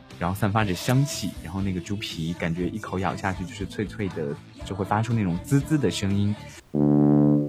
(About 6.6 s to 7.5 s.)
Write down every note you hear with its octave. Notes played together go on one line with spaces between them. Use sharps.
D2